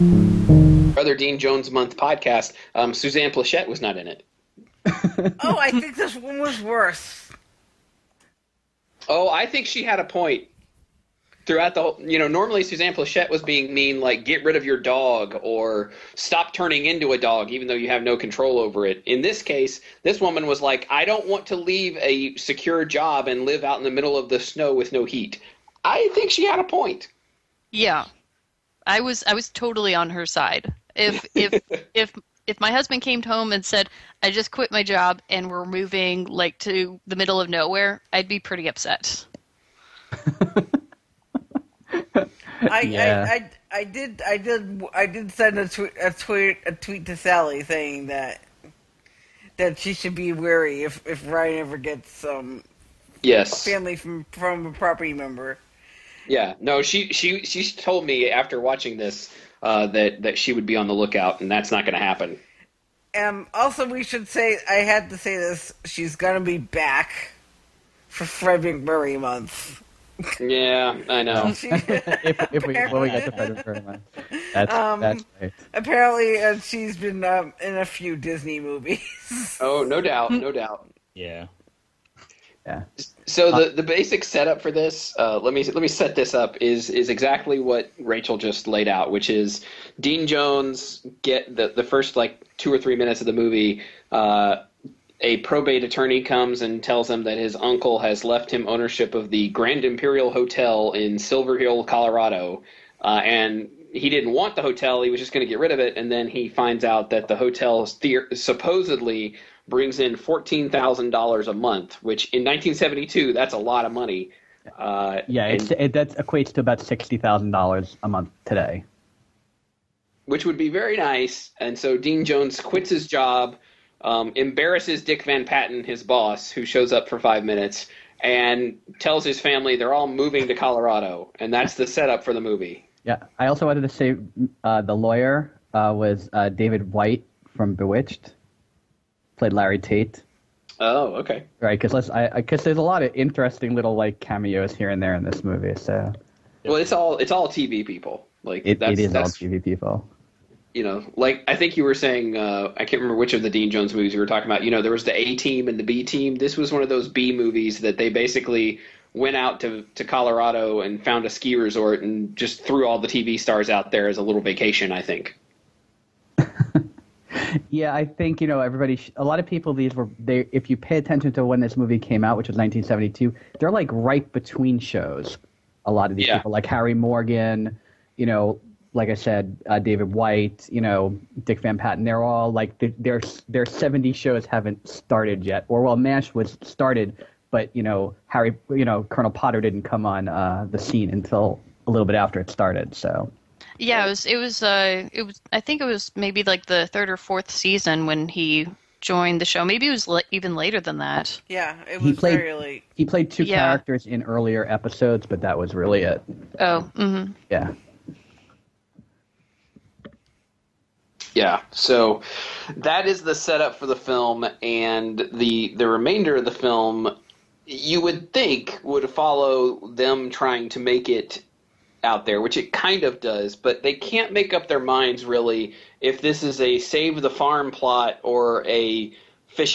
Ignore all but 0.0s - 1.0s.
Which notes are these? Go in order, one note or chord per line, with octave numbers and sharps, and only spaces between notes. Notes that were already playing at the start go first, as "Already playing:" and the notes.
Already playing: F3
G#2
F1 D#3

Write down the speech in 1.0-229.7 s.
other Dean Jones month podcast, um, Suzanne Pleshette was not in it. Oh, I think this one was worse. Oh, I think she had a point throughout the whole. You know, normally Suzanne Pleshette was being mean, like get rid of your dog or stop turning into a dog, even though you have no control over it. In this case, this woman was like, I don't want to leave a secure job and live out in the middle of the snow with no heat. I think she had a point. Yeah. I was I was totally on her side. If if if if my husband came home and said, I just quit my job and we're moving like to the middle of nowhere, I'd be pretty upset. I, Yeah. I, I, I did I did I did send a tweet a tweet a tweet to Sally saying that that she should be wary if if Ryan ever gets um Yes. family from from a property member. Yeah. No, she she she told me after watching this uh, that that she would be on the lookout, and that's not going to happen. Um, also, we should say I had to say this. She's gonna be back for Fred MacMurray month. Yeah, I know. She, if, if we when we get to Frederick very much. That's Um, that's right. apparently, uh, she's been um, in a few Disney movies. Oh, no doubt, no doubt. yeah. Yeah. So the the basic setup for this, uh, let me let me set this up is is exactly what Rachel just laid out, which is Dean Jones get the the first like two or three minutes of the movie. Uh, a probate attorney comes and tells him that his uncle has left him ownership of the Grand Imperial Hotel in Silver Hill, Colorado, uh, and he didn't want the hotel. He was just going to get rid of it, and then he finds out that the hotel is the- supposedly brings in fourteen thousand dollars a month, which in 1972 that's a lot of money. Uh, Yeah, and- it, that equates to about sixty thousand dollars a month today. which would be very nice. And so Dean Jones quits his job, um, embarrasses Dick Van Patten, his boss, who shows up for five minutes, and tells his family they're all moving to Colorado, and that's the setup for the movie. Yeah, I also wanted to say uh, the lawyer uh, was uh, David White from Bewitched, played Larry Tate. Oh, okay. Right, because I because there's a lot of interesting little like cameos here and there in this movie. So Well, it's all it's all TV people. Like It, that's, it is all TV people. you know, like I think you were saying. Uh, I can't remember which of the Dean Jones movies you were talking about. You know, there was the A team and the B team. This was one of those B movies that they basically went out to to Colorado and found a ski resort and just threw all the TV stars out there as a little vacation. I think. Yeah, I think you know everybody. Sh- a lot of people. These were they. If you pay attention to when this movie came out, which was 1972, they're like right between shows. A lot of these Yeah. people, like Harry Morgan, you know, like I said, uh, David White, you know, Dick Van Patten. They're all like th- their their 70 shows haven't started yet, or well, Mash was started, but you know, Harry, you know, Colonel Potter didn't come on uh, the scene until a little bit after it started. So Yeah, it was. It was. Uh, it was. I think it was maybe like the third or fourth season when he joined the show. Maybe it was le- even later than that. Yeah, it He was played- very late. he played two Yeah. characters in earlier episodes, but that was really it. Oh, hmm Yeah. Yeah, so that is the setup for the film, and the the remainder of the film, you would think would follow them trying to make it out there, which it kind of does, but they can't make up their minds really if this is a save the farm plot or a fish